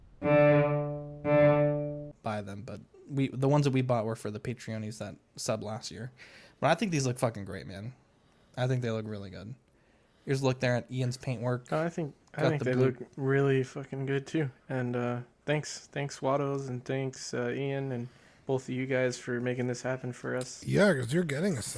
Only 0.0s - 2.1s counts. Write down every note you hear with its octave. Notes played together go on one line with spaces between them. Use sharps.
D3
D3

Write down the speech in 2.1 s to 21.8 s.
buy them, but we the ones that we bought were for the Patreonies that sub last year. But I think these look fucking great, man. I think they look really good. Here's a look there at Ian's paintwork. I think I think the they blue- look really fucking good too. And uh, thanks, thanks Wattos, and thanks uh, Ian and both of you guys for making this happen for us. Yeah, because you're getting a set.